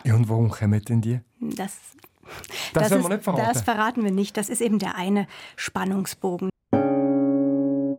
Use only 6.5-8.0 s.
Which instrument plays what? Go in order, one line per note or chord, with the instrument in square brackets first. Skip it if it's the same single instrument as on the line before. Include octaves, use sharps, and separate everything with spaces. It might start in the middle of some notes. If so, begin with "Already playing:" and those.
[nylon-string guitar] C#3 C#4 D4 G#4 G5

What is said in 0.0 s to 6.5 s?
Ja, und warum kommen denn die? Das das, das, ist, nicht verraten. das verraten wir nicht. Das ist eben der eine Spannungsbogen.